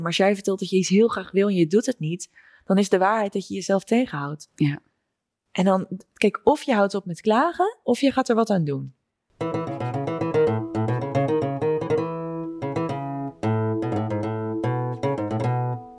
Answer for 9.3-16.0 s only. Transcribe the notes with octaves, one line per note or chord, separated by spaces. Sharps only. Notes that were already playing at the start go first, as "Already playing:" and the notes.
E3
E3
C#3
B2
C#3
E3
E3
D#3
A2
A2
B2
C#3
C#3
D#3
C#3
D#3
E3
D#3
E3
C#3
E3
C#3
A2
B2
G#2
A2
G#2
A2
B2
C#3
G#2
A2
C#3
B2